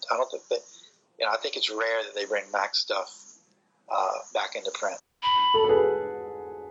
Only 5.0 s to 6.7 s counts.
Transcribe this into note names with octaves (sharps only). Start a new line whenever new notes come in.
B5
A4
A4
G#4 B4